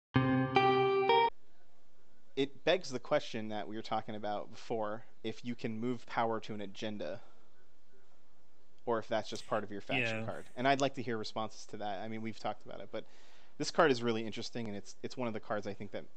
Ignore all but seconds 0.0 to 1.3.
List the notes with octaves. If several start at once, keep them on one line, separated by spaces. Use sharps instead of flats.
C3
G4
A#4